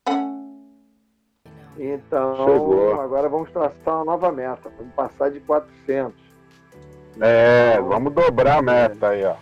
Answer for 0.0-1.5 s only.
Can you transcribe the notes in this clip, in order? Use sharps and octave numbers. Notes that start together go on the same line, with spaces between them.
A3 C#4 F#5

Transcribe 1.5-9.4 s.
Então, chegou. agora vamos traçar uma nova meta. Vamos passar de 400. É, então, vamos dobrar a meta aí, ó.